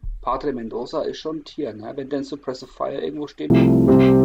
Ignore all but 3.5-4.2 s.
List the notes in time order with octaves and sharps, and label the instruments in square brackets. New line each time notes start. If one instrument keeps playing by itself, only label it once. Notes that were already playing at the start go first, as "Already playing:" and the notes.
Already playing: [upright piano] C2 C3 F3 A3 E4
C2 C3 G3 C4 G4